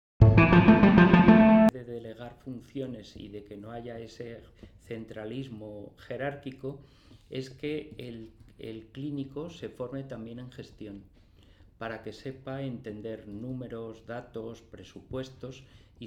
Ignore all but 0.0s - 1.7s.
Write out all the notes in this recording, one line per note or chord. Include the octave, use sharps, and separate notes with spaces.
A2
E3
F3
A3
G3
F3
F3
A3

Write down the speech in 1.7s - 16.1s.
de delegar funciones y de que no haya ese centralismo jerárquico, es que el, el clínico se forme también en gestión, para que sepa entender números, datos, presupuestos y